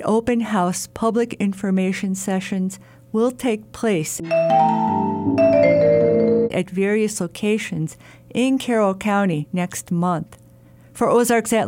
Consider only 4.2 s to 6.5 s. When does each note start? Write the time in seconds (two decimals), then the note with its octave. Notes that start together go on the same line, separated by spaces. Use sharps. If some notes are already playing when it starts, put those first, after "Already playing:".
Already playing: E3
4.31 E5
4.49 A3 G5
4.60 A#5
4.69 A5
4.87 G2 A5
5.26 A1
5.38 E5
5.53 D5
5.63 E3 C5
5.81 A#4
6.01 A3 A#4
6.20 C5
6.28 A#4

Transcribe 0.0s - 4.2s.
open house public information sessions will take place